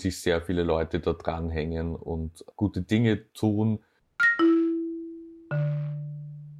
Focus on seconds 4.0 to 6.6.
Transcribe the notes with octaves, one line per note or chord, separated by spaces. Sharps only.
F6 A#6
E4
D3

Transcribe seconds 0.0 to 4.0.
sich sehr viele Leute da dranhängen und gute Dinge tun